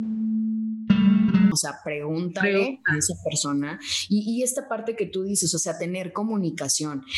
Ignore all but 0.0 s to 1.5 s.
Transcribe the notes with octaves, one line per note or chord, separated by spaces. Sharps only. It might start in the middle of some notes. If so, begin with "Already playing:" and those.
Already playing: A3
G3 A3
G3
F#3 G#3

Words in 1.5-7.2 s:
O sea, pregúntale a esa persona. Y, y esta parte que tú dices, o sea, tener comunicación,